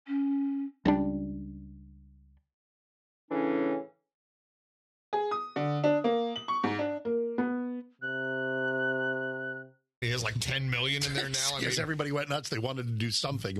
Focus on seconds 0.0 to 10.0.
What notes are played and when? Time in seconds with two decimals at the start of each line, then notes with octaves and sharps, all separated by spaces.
0.07 C#4
0.85 C#2 G3 D4
3.31 A2 C#3 E3 C#4 D4
5.13 G#4
5.31 D#6
5.56 D3
5.84 D4
6.04 A#3
6.36 F#7
6.48 C#6
6.64 G#2
6.79 D4
7.05 A#3
7.38 B3
8.01 C3 F#6